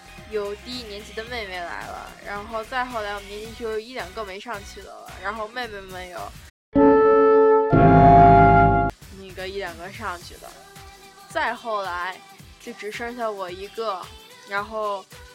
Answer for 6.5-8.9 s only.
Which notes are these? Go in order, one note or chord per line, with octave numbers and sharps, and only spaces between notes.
C#4 A4
G#1 C3 E3 C#4 F5